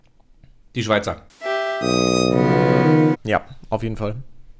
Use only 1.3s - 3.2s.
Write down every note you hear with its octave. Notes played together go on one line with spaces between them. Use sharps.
G4 E5
B1 D#6
C#3 F3 B3
D#3